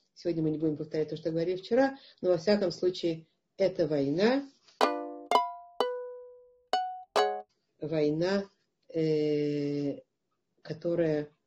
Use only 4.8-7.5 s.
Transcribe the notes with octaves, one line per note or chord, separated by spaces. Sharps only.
D4 F4 B4
F5 B5
B4
F#5
G#3 C#5 F#5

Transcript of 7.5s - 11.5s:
война, э, которая